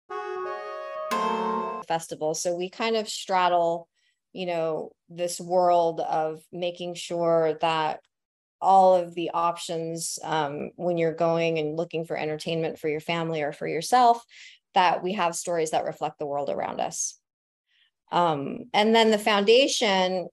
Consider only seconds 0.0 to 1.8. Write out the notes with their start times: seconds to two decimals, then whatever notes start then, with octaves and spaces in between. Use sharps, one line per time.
0.10 F#4 G#4
0.45 C#5 D#5
1.11 F#3 A3 A#3 C5